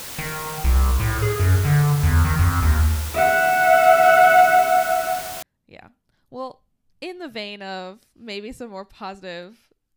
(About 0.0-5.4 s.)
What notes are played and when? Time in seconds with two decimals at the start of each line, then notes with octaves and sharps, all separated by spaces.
0.18 D#3
0.64 C2
1.00 A2
1.22 G#4
1.40 F#2
1.65 D3
2.03 E2
2.25 D#3
2.39 F2
2.62 D#2
3.14 E5 F#5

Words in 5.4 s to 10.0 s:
Yeah. Well, in the vein of maybe some more positive